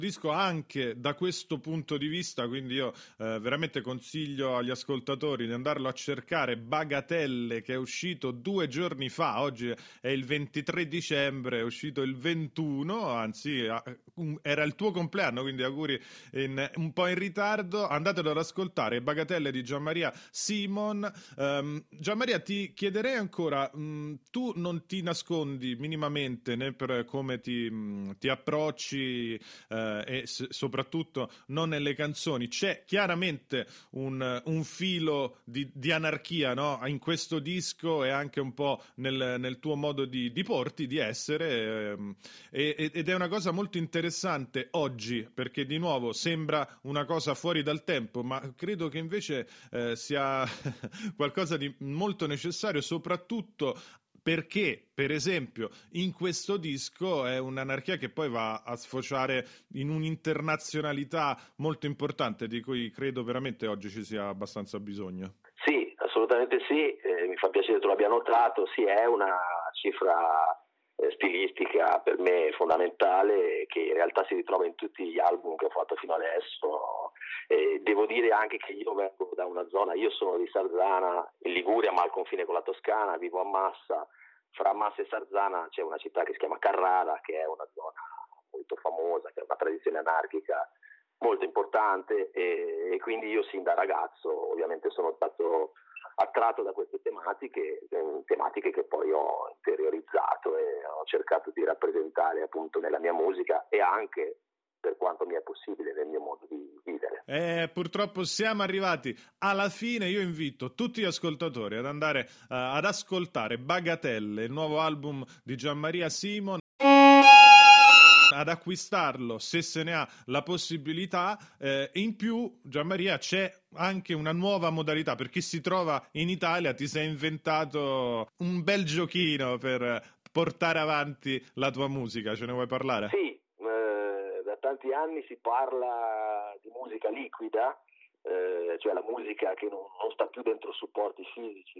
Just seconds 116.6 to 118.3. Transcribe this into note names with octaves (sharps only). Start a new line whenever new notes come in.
C#4
G#5 F6
E6 F6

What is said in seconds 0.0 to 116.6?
disco anche da questo punto di vista, quindi io eh, veramente consiglio agli ascoltatori di andarlo a cercare Bagatelle che è uscito due giorni fa, oggi è il 23 dicembre, è uscito il 21, anzi era il tuo compleanno, quindi auguri in, un po' in ritardo, andatelo ad ascoltare, Bagatelle di Gianmaria Simon. Um, Gianmaria ti chiederei ancora, um, tu non ti nascondi minimamente né per come ti Mm, ti, approcci eh, e s- soprattutto non nelle canzoni. C'è chiaramente un, un filo di, di anarchia no? in questo disco e anche un po' nel, nel tuo modo di, di porti, di essere eh, ed è una cosa molto interessante oggi perché di nuovo sembra una cosa fuori dal tempo ma credo che invece eh, sia qualcosa di molto necessario soprattutto perché, per esempio, in questo disco è un'anarchia che poi va a sfociare in un'internazionalità molto importante di cui credo veramente oggi ci sia abbastanza bisogno. Sì, assolutamente sì, eh, mi fa piacere che tu l'abbia notato, sì, è una cifra eh, stilistica per me fondamentale che in realtà si ritrova in tutti gli album che ho fatto fino adesso. E devo dire anche che io vengo da una zona, io sono di Sarzana, in Liguria ma al confine con la Toscana, vivo a Massa, fra Massa e Sarzana c'è una città che si chiama Carrara, che è una zona molto famosa tradizione anarchica molto importante e, e, quindi io sin da ragazzo ovviamente sono stato attratto da queste tematiche, eh, tematiche che poi ho interiorizzato e ho cercato di rappresentare appunto nella mia musica e anche per quanto mi è possibile nel mio modo di vivere. Eh, purtroppo siamo arrivati alla fine. Io invito tutti gli ascoltatori ad andare uh, ad ascoltare Bagatelle, il nuovo album di Gianmaria Simon,